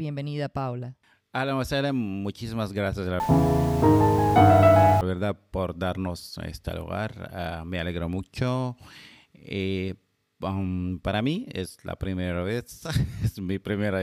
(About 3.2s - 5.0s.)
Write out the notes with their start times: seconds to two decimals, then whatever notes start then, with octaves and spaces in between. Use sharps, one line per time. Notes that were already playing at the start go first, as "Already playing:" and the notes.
Already playing: A5
3.29 E2 C#3 E3
3.82 G#2 D#3 A#5
4.01 A5
4.18 G#5
4.36 G2 D#3 F#5
4.50 E5
4.63 E5
4.76 G#5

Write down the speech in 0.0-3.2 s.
bienvenida Paula. Ahla wa muchísimas gracias la